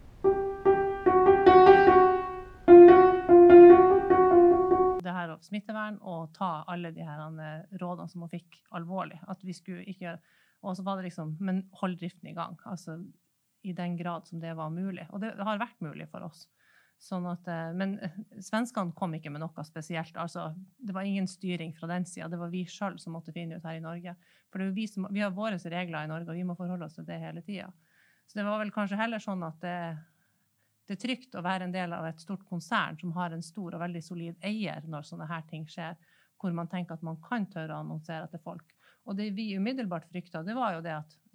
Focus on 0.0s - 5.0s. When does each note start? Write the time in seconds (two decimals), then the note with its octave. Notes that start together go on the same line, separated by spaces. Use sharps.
0.24 G4
0.65 G4
1.06 F#4
1.26 G4
1.46 F#4
1.66 G4
1.87 F#4
2.68 F4
2.88 F#4
3.29 F4
3.50 F4
3.70 F#4
3.90 G4
4.10 F#4
4.31 F4
4.51 F#4
4.71 F#4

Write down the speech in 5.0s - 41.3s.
Det her Smittevern og ta alle de her eh, rådene som hun fikk, alvorlig. At vi skulle ikke, gjøre Og så var det liksom Men hold driften i gang. Altså i den grad som det var mulig. Og det har vært mulig for oss. Sånn at, eh, men eh, svenskene kom ikke med noe spesielt. altså Det var ingen styring fra den sida. Det var vi sjøl som måtte finne ut her i Norge. For det er vi, som, vi har våre regler i Norge, og vi må forholde oss til det hele tida. Så det var vel kanskje heller sånn at det det er trygt å være en del av et stort konsern som har en stor og veldig solid eier når sånne her ting skjer, hvor man tenker at man kan tørre å annonsere til folk. Og det vi umiddelbart frykta, det var jo det at